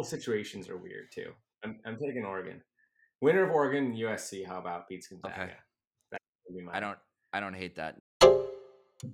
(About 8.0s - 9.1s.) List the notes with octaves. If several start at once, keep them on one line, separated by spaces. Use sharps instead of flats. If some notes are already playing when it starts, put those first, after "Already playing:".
G4 G#4 C5 D5 E5 A5